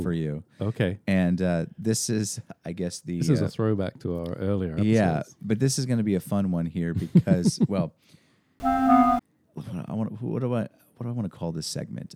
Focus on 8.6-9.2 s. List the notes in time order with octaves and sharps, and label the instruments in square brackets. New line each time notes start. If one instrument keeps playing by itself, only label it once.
[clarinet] C4 [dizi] F5
[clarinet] B3 [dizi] F5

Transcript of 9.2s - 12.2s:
I want what do I what do I want to call this segment?